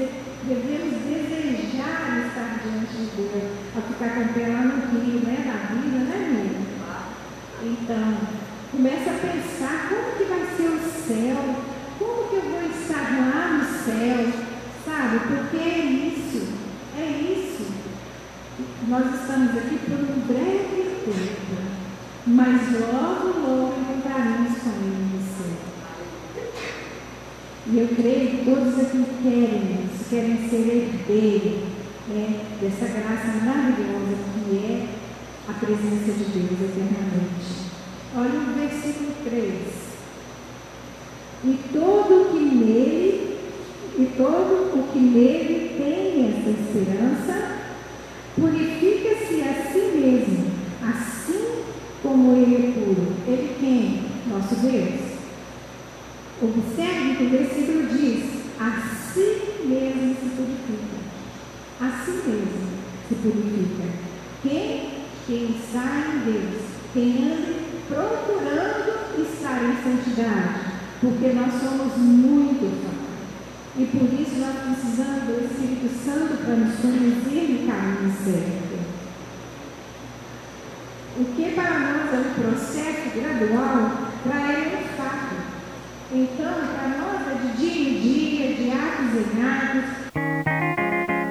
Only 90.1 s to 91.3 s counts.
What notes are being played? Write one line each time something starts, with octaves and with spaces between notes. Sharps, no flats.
D#3 C#4
D#3 C#4 D#4
F4
F3 G#3 C#4 F4
F4
F3 G#3 C#4 F4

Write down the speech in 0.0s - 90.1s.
devemos desejar estar diante de Deus, a ficar com o pé lá no rio, né, da vida, né, amigo? Então, começa a pensar como que vai ser o céu, como que eu vou estar lá no céu, sabe? Porque é isso, é isso. Nós estamos aqui por um breve tempo, mas logo, logo encontraremos com Ele no céu. E eu creio que todos aqui querem isso, querem ser herdeiros né, dessa graça maravilhosa que é a presença de Deus eternamente. Olha o versículo 3. E todo o que nele, e todo o que nele tem essa esperança, purifica-se a si mesmo, assim como ele é puro. Ele quem? Nosso Deus. Observe que o versículo diz: assim mesmo se purifica. Assim mesmo se purifica. Quem? Quem está em Deus. Quem anda procurando estar em santidade. Porque nós somos muito falhos. E por isso nós precisamos do Espírito Santo para nos conduzir no caminho certo. O que para nós é um processo gradual, para ele é um fato. Então, para nós é de dia em dia, de atos em atos,